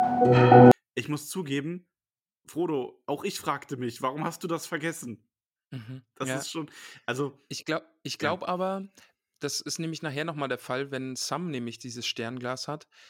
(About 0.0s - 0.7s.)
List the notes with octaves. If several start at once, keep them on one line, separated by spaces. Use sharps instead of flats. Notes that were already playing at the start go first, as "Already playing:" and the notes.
Already playing: F#5
B2 B3
B2 B3 F#5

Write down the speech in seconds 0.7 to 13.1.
ich muss zugeben, Frodo, auch ich fragte mich, warum hast du das vergessen? Mhm. Das Ja. ist schon, also, Ich glaube ich glaub aber, das ist nämlich nachher nochmal der Fall, wenn Sam nämlich dieses Sternglas hat.